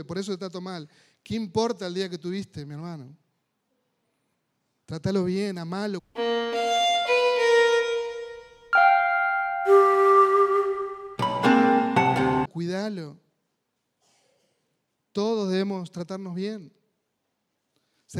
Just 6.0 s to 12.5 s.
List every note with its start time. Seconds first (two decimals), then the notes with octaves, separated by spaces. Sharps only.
6.16 A#3
6.54 F5
7.07 B4
7.38 A#4
8.73 F5 G5 F6
9.67 G4
11.19 B1 B5
11.43 G#3 A#3 C4 D4
11.96 C3 F3 F#5 A5
12.16 D2 C3